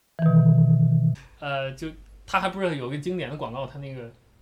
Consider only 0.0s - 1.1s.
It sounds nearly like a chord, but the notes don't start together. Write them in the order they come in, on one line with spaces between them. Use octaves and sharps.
E3 D#3 B2